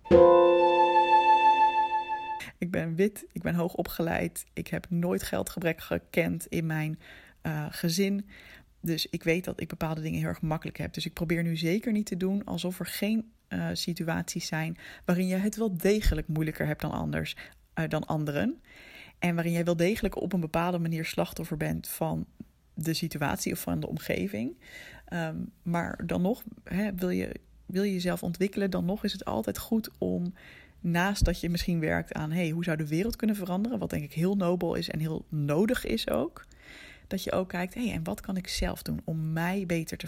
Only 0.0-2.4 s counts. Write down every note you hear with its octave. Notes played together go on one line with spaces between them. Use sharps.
F4 B4 C5 A5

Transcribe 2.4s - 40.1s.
Ik ben wit, ik ben hoog opgeleid. Ik heb nooit geldgebrek gekend in mijn uh, gezin. Dus ik weet dat ik bepaalde dingen heel erg makkelijk heb. Dus ik probeer nu zeker niet te doen alsof er geen uh, situaties zijn waarin je het wel degelijk moeilijker hebt dan anders, dan anderen. En waarin jij wel degelijk op een bepaalde manier slachtoffer bent van de situatie of van de omgeving. Um, maar dan nog, hè, wil, je, wil je jezelf ontwikkelen, dan nog is het altijd goed om naast dat je misschien werkt aan hey, hoe zou de wereld kunnen veranderen, wat denk ik heel nobel is en heel nodig is ook, dat je ook kijkt, hey, en wat kan ik zelf doen om mij beter te